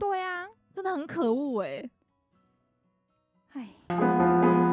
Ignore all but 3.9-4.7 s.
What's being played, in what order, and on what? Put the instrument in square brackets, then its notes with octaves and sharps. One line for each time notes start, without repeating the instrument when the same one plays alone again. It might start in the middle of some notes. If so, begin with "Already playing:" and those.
Already playing: [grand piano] F3
G#3 B3
F3
G#3 B3